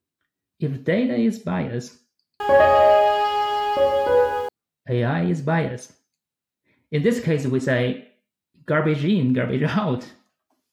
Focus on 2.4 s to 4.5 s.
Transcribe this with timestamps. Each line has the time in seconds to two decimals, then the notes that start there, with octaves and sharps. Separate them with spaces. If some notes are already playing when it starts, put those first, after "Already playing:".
Already playing: G#4
2.49 C#5
2.60 D#5
3.77 C#5
4.06 B4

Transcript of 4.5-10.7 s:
AI is biased. In this case, we say garbage in, garbage out.